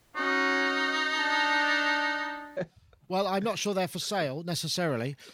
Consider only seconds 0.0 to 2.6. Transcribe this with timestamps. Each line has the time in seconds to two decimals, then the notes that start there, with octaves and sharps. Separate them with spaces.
0.16 C#4 D#4 F#4
1.16 D4 A5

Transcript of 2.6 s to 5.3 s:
well, I'm not sure they're for sale necessarily,